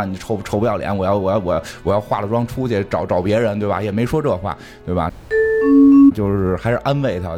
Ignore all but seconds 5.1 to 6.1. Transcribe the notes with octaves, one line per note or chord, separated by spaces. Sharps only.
A4
C#4
C#4